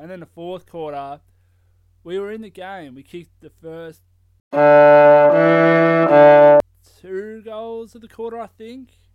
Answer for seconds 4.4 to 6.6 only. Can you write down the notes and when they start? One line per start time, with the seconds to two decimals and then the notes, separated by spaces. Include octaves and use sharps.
4.55 D3
5.33 E3
6.10 D3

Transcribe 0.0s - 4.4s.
And then the fourth quarter, we were in the game. We kicked the first